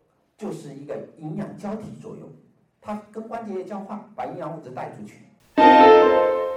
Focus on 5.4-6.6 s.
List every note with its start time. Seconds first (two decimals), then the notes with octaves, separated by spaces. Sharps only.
5.58 C4 D#4 F4 A#4 D#5 A5
5.80 A4
6.02 C5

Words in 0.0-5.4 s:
就是一个营养胶体作用。它跟关节液交换，把营养物质带出去，